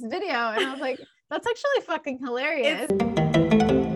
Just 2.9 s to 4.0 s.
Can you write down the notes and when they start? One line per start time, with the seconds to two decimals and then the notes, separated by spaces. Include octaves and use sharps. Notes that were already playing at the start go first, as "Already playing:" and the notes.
Already playing: G3
3.00 A#3
3.17 D#3
3.34 E3 E5
3.51 A3
3.60 F#5
3.69 C3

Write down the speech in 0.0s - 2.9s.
video and I was like, that's actually fucking hilarious.